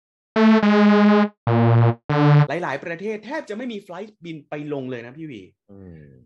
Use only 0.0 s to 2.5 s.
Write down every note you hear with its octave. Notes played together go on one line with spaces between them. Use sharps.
A3
G#3
A#2
D3